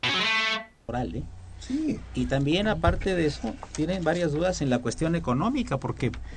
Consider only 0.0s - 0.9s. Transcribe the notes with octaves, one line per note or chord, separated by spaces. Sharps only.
B2
C#4
F#3
G#3
A3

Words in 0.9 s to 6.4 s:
oral, ¿eh? Y también aparte de eso, tienen varias dudas en la cuestión económica, porque